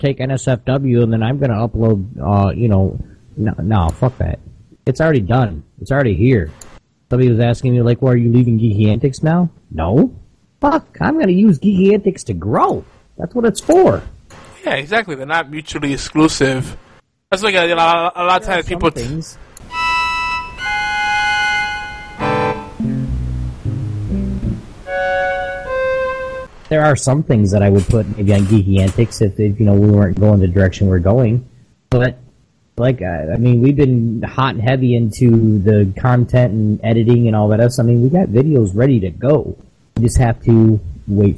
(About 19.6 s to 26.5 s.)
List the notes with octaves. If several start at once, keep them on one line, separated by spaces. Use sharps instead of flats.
B5 E6
G#5 C6 F#6
G#2 B2 D3 A4 B4 G5
C3 A3
B1
G#2 C3
G#2
B1 B2 D3 G3
E1 A#1 A2 G3
C#5 F#5
C5